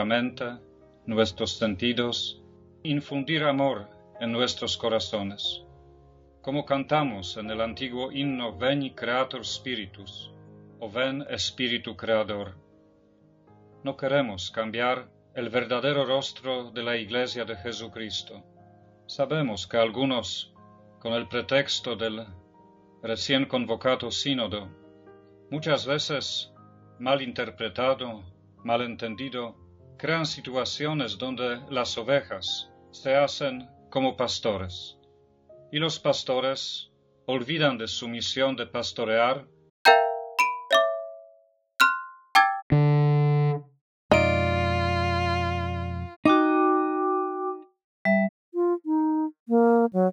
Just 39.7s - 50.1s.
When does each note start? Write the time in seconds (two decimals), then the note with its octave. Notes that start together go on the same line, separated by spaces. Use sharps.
39.85 A#4 E5 F5 G5 A#5 G6
40.39 B5 D7 D#7
40.71 C#5 E5 D6
41.80 C6 F6 F#6
42.35 G5 A5 D6 E6 G#6 A6
42.72 D3
44.11 F2 B2 G#3 D#4 F4 D5 D7
46.25 D#4 F#4 G5 D6
48.05 G3 E5
48.54 F4
48.86 D#4
49.49 A#3
49.93 F#3